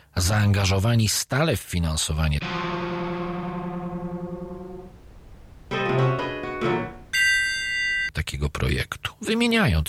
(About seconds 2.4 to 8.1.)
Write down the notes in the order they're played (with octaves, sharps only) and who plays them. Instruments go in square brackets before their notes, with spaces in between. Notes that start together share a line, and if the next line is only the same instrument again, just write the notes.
[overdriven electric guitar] F3 F#3
[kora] G3 A4 C5 D#5
C3 F3
C#4 F#4 E5
D4 G#4 B4 D#5
F#4
A#2 D3 E3 F#3
[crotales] G6 B6 C7 F7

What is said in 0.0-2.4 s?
zaangażowani stale w finansowanie